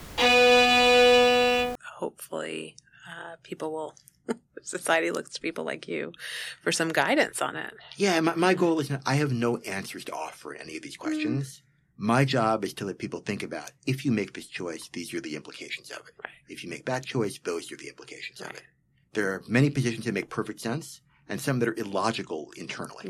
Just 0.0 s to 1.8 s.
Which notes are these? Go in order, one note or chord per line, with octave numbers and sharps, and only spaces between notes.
B3 B4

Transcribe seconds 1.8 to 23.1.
hopefully, uh, people will, society looks to people like you for some guidance on it. Yeah, my, my goal is not, I have no answers to offer in any of these questions. My job is to let people think about if you make this choice, these are the implications of it. Right. If you make that choice, those are the implications of it. There are many positions that make perfect sense and some that are illogical internally.